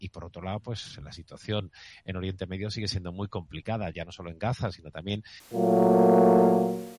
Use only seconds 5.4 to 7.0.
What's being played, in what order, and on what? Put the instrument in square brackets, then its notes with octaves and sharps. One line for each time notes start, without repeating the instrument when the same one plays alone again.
[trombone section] A#2 F#3 A3 A#3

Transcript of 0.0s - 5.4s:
Y por otro lado, pues la situación en Oriente Medio sigue siendo muy complicada, ya no solo en Gaza, sino también